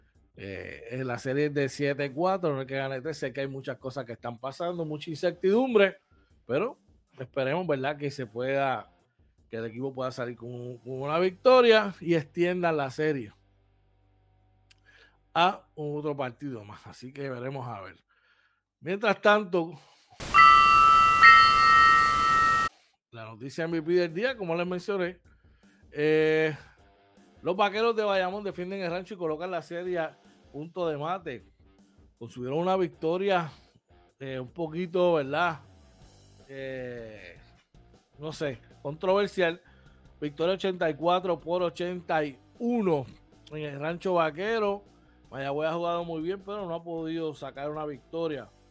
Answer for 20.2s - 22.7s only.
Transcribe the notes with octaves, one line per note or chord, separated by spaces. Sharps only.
D6 E6 B6
E6 A#6 C7 E7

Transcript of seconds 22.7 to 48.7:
la noticia MVP del día, como les mencioné, eh, los vaqueros de Bayamón defienden el rancho y colocan la serie a punto de mate. Consiguieron una victoria eh, un poquito, ¿verdad? eh, no sé, controversial. Victoria 84 por 81 en el Rancho Vaquero. Mayagüez ha jugado muy bien, pero no ha podido sacar una victoria.